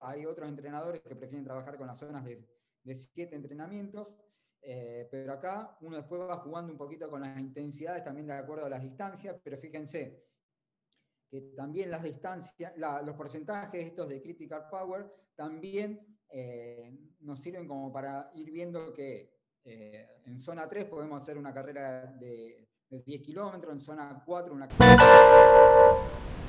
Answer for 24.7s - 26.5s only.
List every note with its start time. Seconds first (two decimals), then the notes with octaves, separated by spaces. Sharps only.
24.80 B1 A#3 B4 F#5 B5 A6
24.98 A#4 C5 D5 A5 B5 F#6